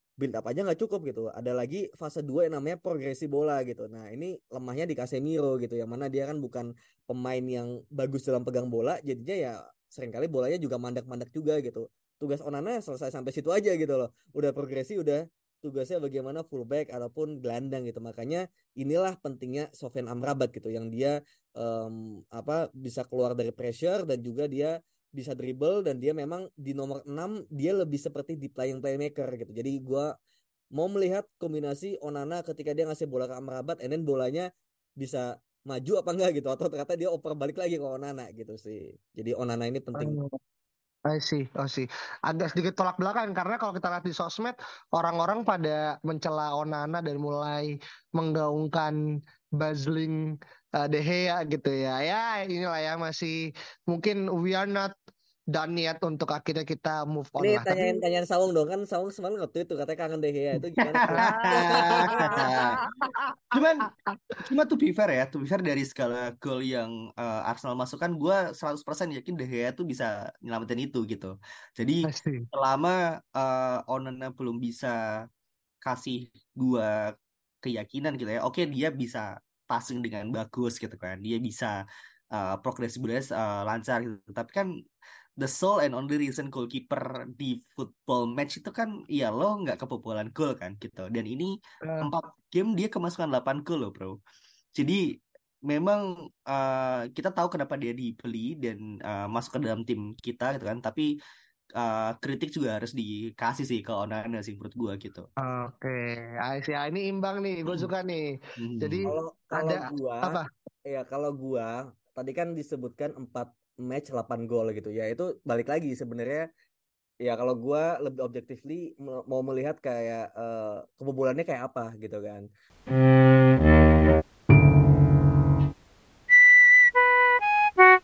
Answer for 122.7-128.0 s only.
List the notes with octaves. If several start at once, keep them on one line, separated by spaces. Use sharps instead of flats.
C3
D#2
F#1 D2 D7
B6
B4
G#5
F#4